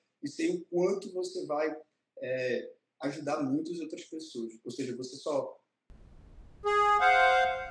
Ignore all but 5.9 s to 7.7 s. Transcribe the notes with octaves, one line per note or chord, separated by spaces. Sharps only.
G#4
C5 F5 F#5